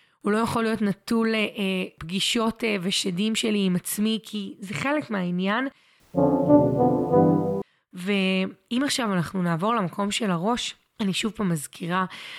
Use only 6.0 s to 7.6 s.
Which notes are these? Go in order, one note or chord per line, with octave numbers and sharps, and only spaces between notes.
F2 D3 F3 C#4
C#2 B2 D4
F2 D3 F3 B3
G2 E3 B3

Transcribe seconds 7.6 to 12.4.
ואם עכשיו אנחנו נעבור למקום של הראש, אני שוב פעם מזכירה,